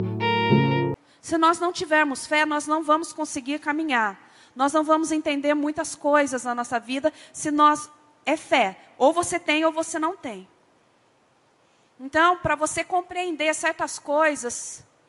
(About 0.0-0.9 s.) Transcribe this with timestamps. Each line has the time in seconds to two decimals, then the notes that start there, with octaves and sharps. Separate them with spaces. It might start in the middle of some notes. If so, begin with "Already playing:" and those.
Already playing: A2 F#3 A3
0.20 A#4
0.49 C#3 F3 A3